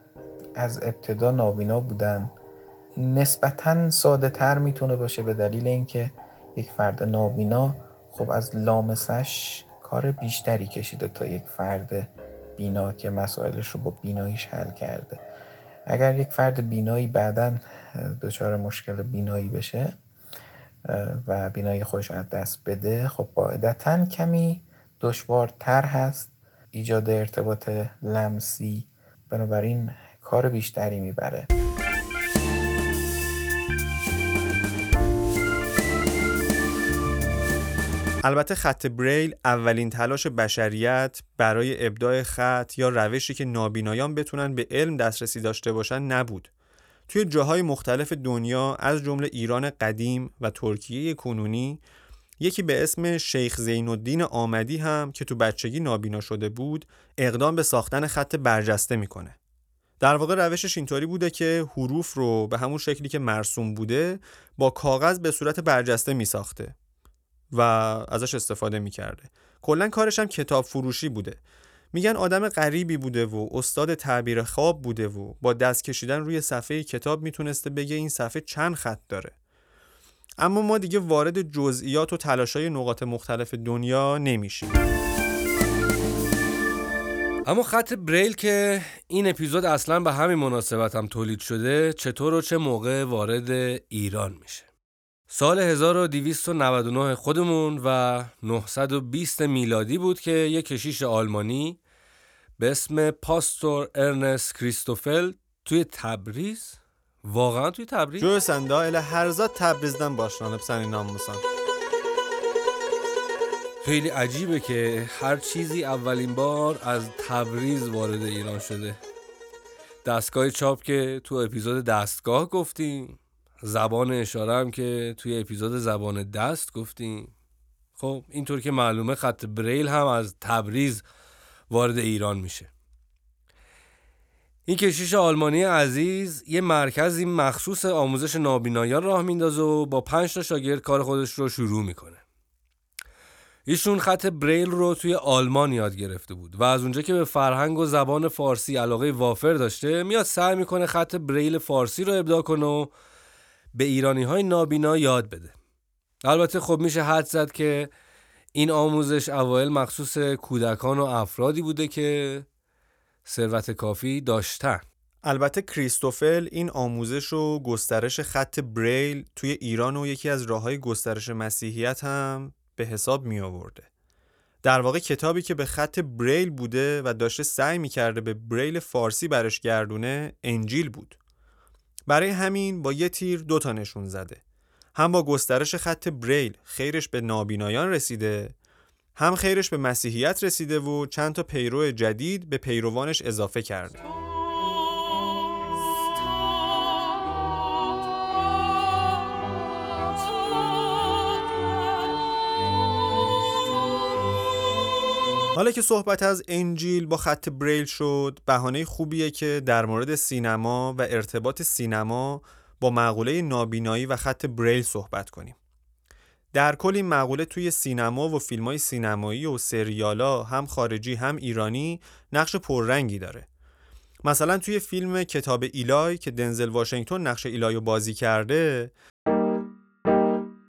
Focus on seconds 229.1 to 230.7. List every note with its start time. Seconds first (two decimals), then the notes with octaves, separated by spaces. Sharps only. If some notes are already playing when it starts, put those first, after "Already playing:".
229.26 G3 A#3 D#4 G4
230.05 G3 A#3 D#4 G4